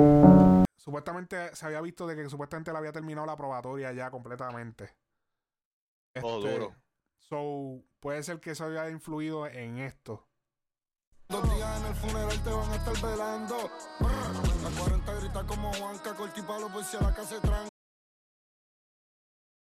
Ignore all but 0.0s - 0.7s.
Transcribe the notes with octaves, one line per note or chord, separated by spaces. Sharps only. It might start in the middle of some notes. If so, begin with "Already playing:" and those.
Already playing: D3
F#2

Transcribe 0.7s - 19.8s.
Supuestamente se había visto de que supuestamente le había terminado la probatoria ya completamente. oh, este, duro. So, puede ser que eso haya influido en esto. Dos días en el funeral te van a estar velando. La 40 grita como Juanca, corti palo por si a la casa tranca.